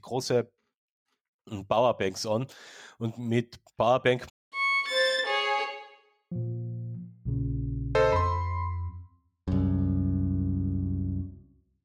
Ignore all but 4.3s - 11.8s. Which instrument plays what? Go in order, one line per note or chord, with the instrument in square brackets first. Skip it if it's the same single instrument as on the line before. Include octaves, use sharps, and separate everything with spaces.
[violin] C#6
C5 A6
G#4 C#5
[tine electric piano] A#2 F3
A#1 A#2 C#3
[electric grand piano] A4 C5 D#5
[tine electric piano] F2 [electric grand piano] B5 C6
[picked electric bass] C2 F#2